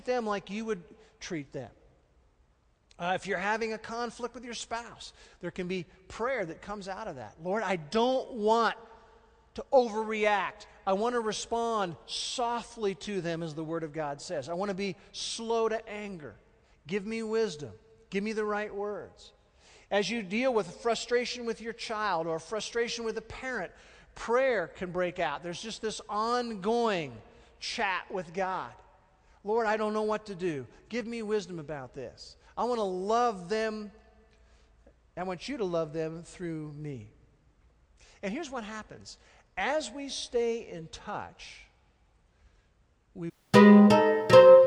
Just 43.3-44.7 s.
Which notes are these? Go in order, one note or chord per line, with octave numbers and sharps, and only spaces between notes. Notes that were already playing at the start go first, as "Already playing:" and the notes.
G#3 G4 B4
D#4 A4
F#3 C5